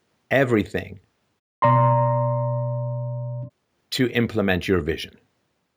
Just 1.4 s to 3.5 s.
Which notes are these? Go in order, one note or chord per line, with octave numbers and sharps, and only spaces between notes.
B2 D5 A#5 C6